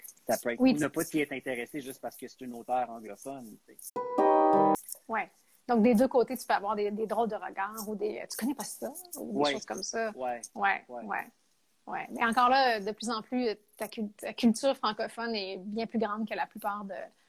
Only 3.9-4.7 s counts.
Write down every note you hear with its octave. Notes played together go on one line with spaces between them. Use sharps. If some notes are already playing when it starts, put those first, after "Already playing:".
B4
D#4 G4 C#5 D#5
D#3 G3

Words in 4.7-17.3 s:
Ouais. Donc, des deux côtés, tu peux avoir des, drôles de regards ou des, tu connais pas ça? Ou des choses comme ça? Ouais. Ouais. Ouais. ouais. Mais encore là, de plus en plus, ta, culture francophone est bien plus grande que la plupart de,